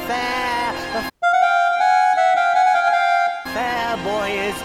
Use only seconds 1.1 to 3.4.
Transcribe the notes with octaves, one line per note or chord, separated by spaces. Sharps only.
F5
F#5
F5 G5
G5
F#5 G#5
E5 F#5
F5 G5
F#5 G#5
G#5
F5 G5
G#5
F5 G5